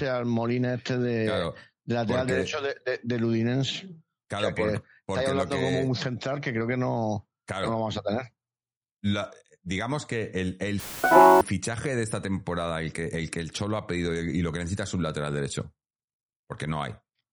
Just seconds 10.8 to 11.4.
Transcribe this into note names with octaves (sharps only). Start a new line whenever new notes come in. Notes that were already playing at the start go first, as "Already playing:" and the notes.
F#5
F#3 C#4 E4 A5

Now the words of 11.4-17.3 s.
fichaje de esta temporada, el que, el que el Cholo ha pedido y, y lo que necesita es un lateral derecho. Porque no hay.